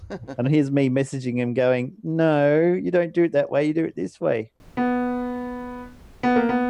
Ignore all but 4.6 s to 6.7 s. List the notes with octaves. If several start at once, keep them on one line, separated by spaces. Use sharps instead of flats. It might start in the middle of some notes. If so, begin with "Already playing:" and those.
B3
B3
A#3
B3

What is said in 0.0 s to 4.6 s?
and here's me messaging him going, No, you don't do it that way. You do it this way.